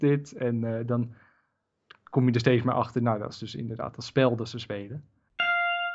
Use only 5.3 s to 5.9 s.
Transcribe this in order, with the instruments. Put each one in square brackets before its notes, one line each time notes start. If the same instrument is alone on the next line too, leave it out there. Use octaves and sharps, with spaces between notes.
[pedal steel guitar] F5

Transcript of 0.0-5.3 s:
dit? En uh, dan kom je er steeds meer achter, nou dat is dus inderdaad dat spel dat ze spelen.